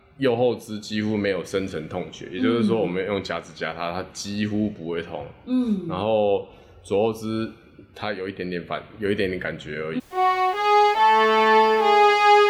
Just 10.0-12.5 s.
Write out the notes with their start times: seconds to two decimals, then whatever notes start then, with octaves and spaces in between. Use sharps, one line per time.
10.13 F#4
10.56 G#4
10.98 A3 A4
11.82 G#4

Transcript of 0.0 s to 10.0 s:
右后肢几乎没有深层痛觉，嗯、也就是说我们用夹子夹他，他几乎不会痛。嗯，然后左后肢他有一点点反，有一点点感觉而已。